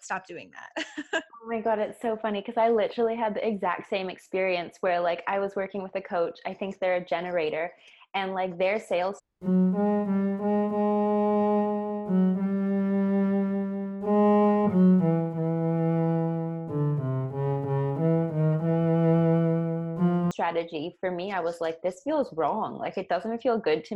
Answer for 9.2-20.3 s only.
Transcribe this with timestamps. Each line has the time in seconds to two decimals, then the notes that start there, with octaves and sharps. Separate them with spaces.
9.43 F#3
9.76 G#3
10.09 G3
10.42 G#3
10.75 G#3
12.07 F#3
12.40 G3
14.05 G#3
14.71 F#3
15.03 E3
15.37 E3
16.69 D3
17.01 C3
17.34 C#3
17.67 C#3
18.00 E3
18.33 D#3
18.66 E3
19.98 F3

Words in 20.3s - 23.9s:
strategy for me i was like this feels wrong. Like it doesn't feel good to